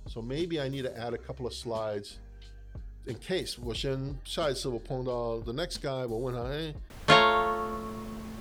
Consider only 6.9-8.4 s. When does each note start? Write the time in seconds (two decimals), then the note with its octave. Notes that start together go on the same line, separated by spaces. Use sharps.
7.08 A3 F4 C#5 A#5